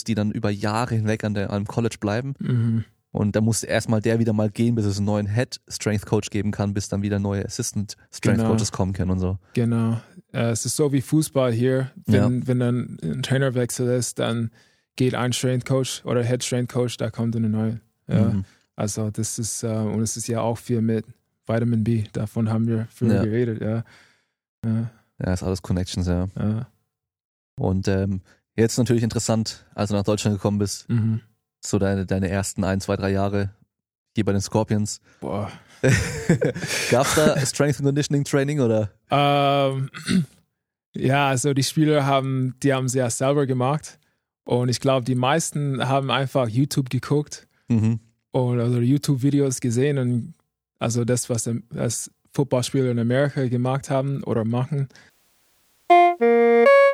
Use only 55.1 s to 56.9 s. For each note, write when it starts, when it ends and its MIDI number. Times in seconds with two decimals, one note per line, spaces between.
55.90 56.09 65
56.21 56.63 58
56.66 56.89 73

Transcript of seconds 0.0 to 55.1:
die dann über Jahre hinweg an der, am College bleiben Mhm. Und da muss erstmal der wieder mal gehen, bis es einen neuen Head Strength Coach geben kann, bis dann wieder neue Assistant Strength Genau. Coaches kommen können und so. Genau. Äh, es ist so wie Fußball hier. Wenn, wenn dann ein Trainerwechsel ist, dann geht ein Strength Coach oder Head Strength Coach, da kommt eine neue. Ja. Mhm. Also das ist, äh, und es ist ja auch viel mit Vitamin B. Davon haben wir früher Ja. geredet, ja. Ja, Ja, ist alles Connections, ja. ja. Und ähm, jetzt natürlich interessant, als du nach Deutschland gekommen bist, Mhm. So deine, deine ersten ein, zwei, drei Jahre hier bei den Scorpions. Boah. Gab's da Strength and Conditioning Training oder? Ähm, ja, also die Spieler haben, die haben sie ja selber gemacht. Und ich glaube, die meisten haben einfach YouTube geguckt Mhm. und also YouTube-Videos gesehen und also das, was das Footballspieler in Amerika gemacht haben oder machen